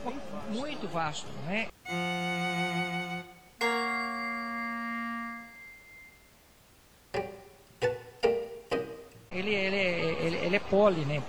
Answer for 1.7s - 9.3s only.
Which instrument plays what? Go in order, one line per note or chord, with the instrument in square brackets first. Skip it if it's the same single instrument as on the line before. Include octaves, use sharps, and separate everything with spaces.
[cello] F3 F#5
[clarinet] A#3 [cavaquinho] A#4 C#5 F#5 [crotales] C7
[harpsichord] F#3 G3
F#4 B4 F#5 A5
G3 A3 A#4 F5
C2 F#2 D#5